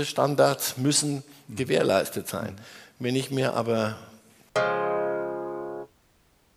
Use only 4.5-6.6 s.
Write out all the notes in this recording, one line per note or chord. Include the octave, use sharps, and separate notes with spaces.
C#3 F3 G#3